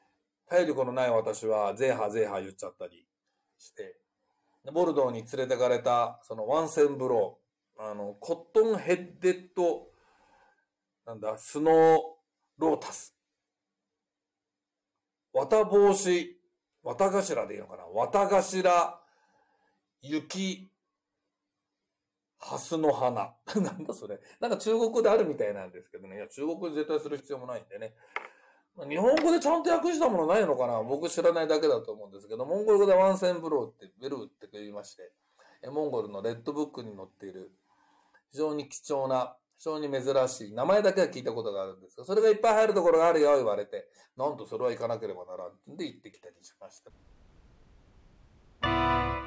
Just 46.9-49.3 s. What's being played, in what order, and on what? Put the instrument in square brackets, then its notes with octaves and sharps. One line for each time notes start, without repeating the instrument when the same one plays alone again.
[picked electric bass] C2 G#2 [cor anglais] B3 [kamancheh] E4 [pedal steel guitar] B4 C5 D5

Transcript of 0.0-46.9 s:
体力のない私は、ゼーハゼーハ言っちゃったりして、ボルドーに連れてかれた、そのワンセンブロー、あの、コットンヘッデッド、なんだ、スノーロータス。綿帽子、綿頭でいいのかな？綿頭、雪、ハスの花。なんだそれ。なんか中国語であるみたいなんですけどね。いや、中国語で絶対する必要もないんでね。日本語でちゃんと訳したものないのかな？僕知らないだけだと思うんですけど、モンゴル語でワンセンブローって、ベルーって言いまして、モンゴルのレッドブックに載っている、非常に貴重な、非常に珍しい、名前だけは聞いたことがあるんですが、それがいっぱい入るところがあるよ、言われて、なんとそれは行かなければならんんで行ってきたりしまして。